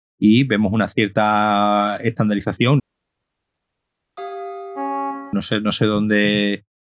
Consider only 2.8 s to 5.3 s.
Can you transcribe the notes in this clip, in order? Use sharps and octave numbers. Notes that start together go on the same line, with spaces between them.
G4 F5 D#6
C#4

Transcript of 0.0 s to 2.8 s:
y vemos una cierta estandarización.